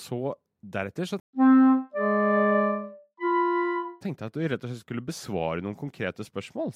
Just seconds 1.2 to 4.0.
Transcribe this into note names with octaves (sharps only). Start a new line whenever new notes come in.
C4
G#3 G#4 D5
F4 B5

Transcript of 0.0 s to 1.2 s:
så deretter så